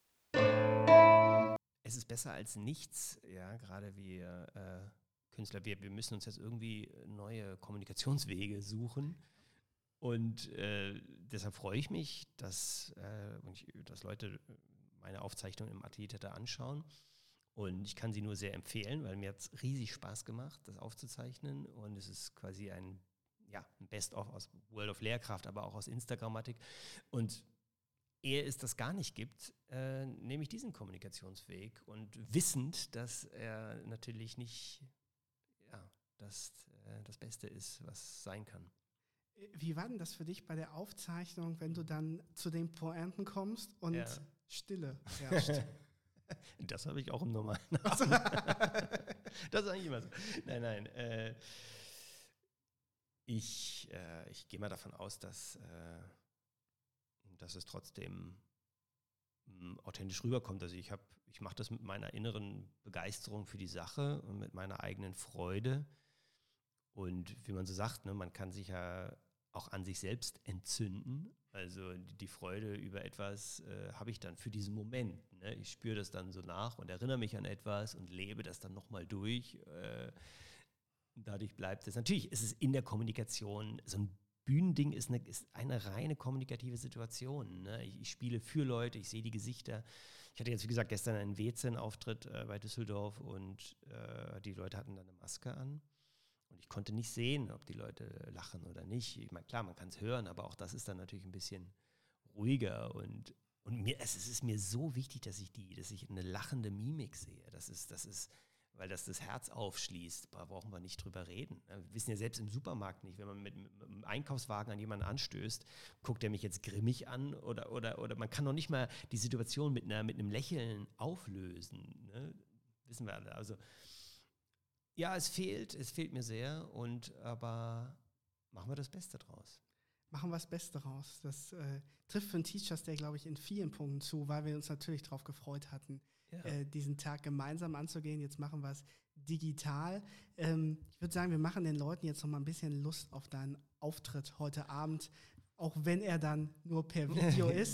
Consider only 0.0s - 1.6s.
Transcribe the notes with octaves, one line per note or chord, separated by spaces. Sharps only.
A2 C4 D4
E4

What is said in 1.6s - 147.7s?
es ist besser als nichts, ja, gerade wie äh, Künstler. Wir, wir müssen uns jetzt irgendwie neue Kommunikationswege suchen. Und äh, deshalb freue ich mich, dass, äh, ich, dass Leute meine Aufzeichnung im Atelier anschauen. Und ich kann sie nur sehr empfehlen, weil mir hat es riesig Spaß gemacht, das aufzuzeichnen. Und es ist quasi ein, ja, ein Best-of aus World of Lehrkraft, aber auch aus Instagrammatik. Und ehe es das gar nicht gibt, äh, nehme ich diesen Kommunikationsweg und wissend, dass er natürlich nicht ja, das, äh, das Beste ist, was sein kann. Wie war denn das für dich bei der Aufzeichnung, wenn du dann zu den Pointen kommst und ja. Stille herrscht? Das habe ich auch im normalen Abend. das ist eigentlich immer so. Nein, nein. Äh, ich äh, ich gehe mal davon aus, dass, äh, dass es trotzdem mh, hm, authentisch rüberkommt. Also ich, ich mache das mit meiner inneren Begeisterung für die Sache und mit meiner eigenen Freude. Und wie man so sagt, ne, man kann sich ja auch an sich selbst entzünden. Also die, die Freude über etwas äh, habe ich dann für diesen Moment. Ne? Ich spüre das dann so nach und erinnere mich an etwas und lebe das dann nochmal durch. Äh, dadurch bleibt es. Natürlich ist es in der Kommunikation, so ein Bühnending ist eine, ist eine reine kommunikative Situation. Ne? Ich, ich, spiele für Leute, ich sehe die Gesichter. Ich hatte jetzt, wie gesagt, gestern einen WC-Auftritt äh, bei Düsseldorf und äh, die Leute hatten dann eine Maske an. Und ich konnte nicht sehen, ob die Leute lachen oder nicht. Ich meine, klar, man kann es hören, aber auch das ist dann natürlich ein bisschen ruhiger und und mir, es ist mir so wichtig, dass ich die, dass ich eine lachende Mimik sehe. Das ist, das ist, weil das das Herz aufschließt. Da brauchen wir nicht drüber reden. Wir wissen ja selbst im Supermarkt nicht, wenn man mit, mit einem Einkaufswagen an jemanden anstößt, guckt er mich jetzt grimmig an oder, oder, oder man kann noch nicht mal die Situation mit, einer, mit einem Lächeln auflösen. Ne? Wissen wir alle. Also ja, es fehlt, es fehlt mir sehr, und aber machen wir das Beste draus. Machen wir das Beste draus. Das äh, trifft für einen Teachers Day, glaube ich, in vielen Punkten zu, weil wir uns natürlich darauf gefreut hatten, ja. äh, diesen Tag gemeinsam anzugehen. Jetzt machen wir es digital. Ähm, ich würde sagen, wir machen den Leuten jetzt noch mal ein bisschen Lust auf deinen Auftritt heute Abend auch wenn er dann nur per Video ist.